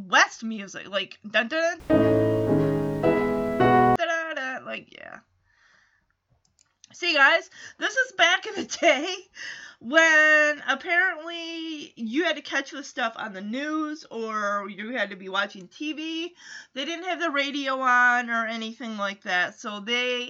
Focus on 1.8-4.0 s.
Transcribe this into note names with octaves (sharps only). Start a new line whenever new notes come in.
A2 E3 A3 C#4 D#4 D#5
D#3 G#3 C#4
E3 G#3 B3 E4 E5
B2 G#3 B3 F#4 F#5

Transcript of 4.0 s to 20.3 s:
dun dun dun. Like, yeah. See, guys, this is back in the day when apparently you had to catch the stuff on the news or you had to be watching TV. They didn't have the radio on or anything like that, so they